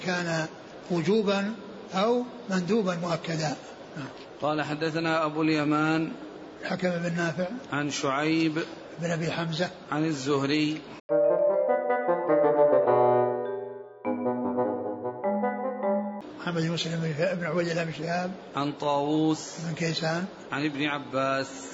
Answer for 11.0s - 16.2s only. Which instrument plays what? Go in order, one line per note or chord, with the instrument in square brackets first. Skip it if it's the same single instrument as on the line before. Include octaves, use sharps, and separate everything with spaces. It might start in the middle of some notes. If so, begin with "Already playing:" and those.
[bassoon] D#3 [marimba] D5
[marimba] D#5
[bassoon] F3
[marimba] D5
[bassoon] G3
[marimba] C5
[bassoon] B3
B3
F3
[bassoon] D#3 [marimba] D5
[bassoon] D3 [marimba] D5
[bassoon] D3 [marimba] D5
[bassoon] C3 [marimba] B4
[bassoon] B2 [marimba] G#4
[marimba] G4
[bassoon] G#2 [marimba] B3
[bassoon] B2
G2
B2
G#2
G#2
B2
[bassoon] G3 [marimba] G#3
[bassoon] B3
C4
[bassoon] G3 [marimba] G#3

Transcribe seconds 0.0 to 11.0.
كان وجوبا أو مندوبا مؤكدا. قال حدثنا أبو اليمان حكم بن نافع عن شعيب بن أبي حمزة عن الزهري